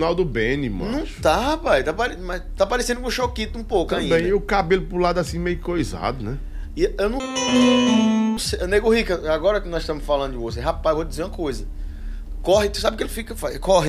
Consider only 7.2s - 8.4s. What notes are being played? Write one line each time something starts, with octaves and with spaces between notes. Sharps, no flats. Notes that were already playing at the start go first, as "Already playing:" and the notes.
Already playing: C4
B4
B2
C5
B4
A3